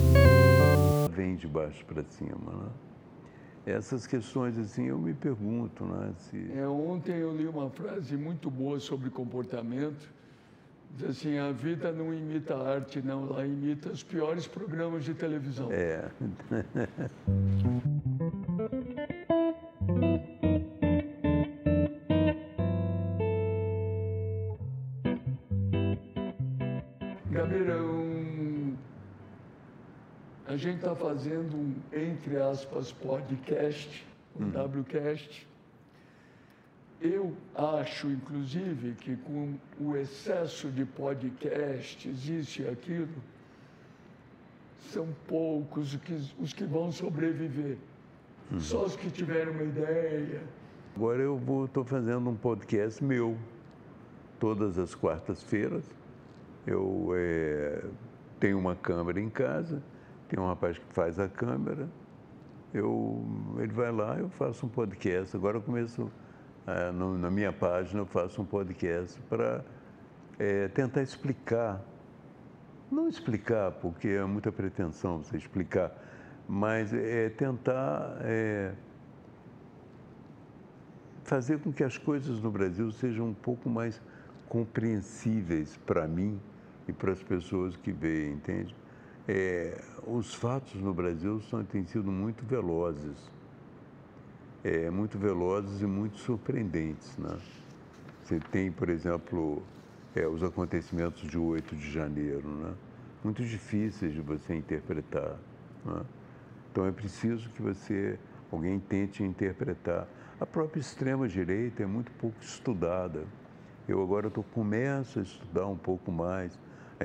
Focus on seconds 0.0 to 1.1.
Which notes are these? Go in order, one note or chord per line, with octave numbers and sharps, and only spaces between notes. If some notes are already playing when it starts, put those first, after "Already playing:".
Already playing: E2 C3
C#5
F#2 C5
D3